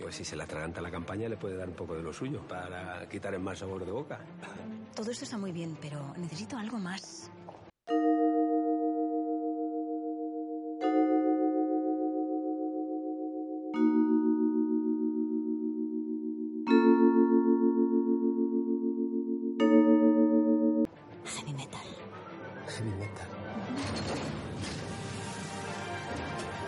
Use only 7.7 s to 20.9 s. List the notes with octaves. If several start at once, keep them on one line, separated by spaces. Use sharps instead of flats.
D#4 A#4 F5
D#4 F#4 A4 C5 F#5
A#3 D#4 F#4
A#3 C#4 F4 A4
A#3 D#4 A4 C#5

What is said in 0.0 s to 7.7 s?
Pues si se la atraganta la campaña, le puede dar un poco de lo suyo para quitar el mal sabor de boca. Todo esto está muy bien, pero necesito algo más